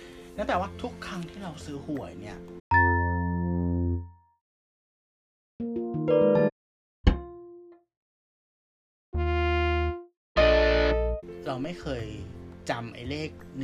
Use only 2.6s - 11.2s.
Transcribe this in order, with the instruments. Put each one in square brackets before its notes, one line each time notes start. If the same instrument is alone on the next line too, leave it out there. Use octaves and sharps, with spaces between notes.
[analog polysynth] F2 [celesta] A#5 A6
[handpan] A#3
F4
D#3
[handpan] A#4 [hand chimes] B4 D5
[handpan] G#3
[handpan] D#3 G3 A3 [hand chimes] A5
[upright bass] F4
[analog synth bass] D#2 [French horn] F4
[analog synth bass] A#1 [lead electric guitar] F3 D4 [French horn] A4 [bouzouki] D#5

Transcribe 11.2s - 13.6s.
เราไม่เคยจำไอ้เลข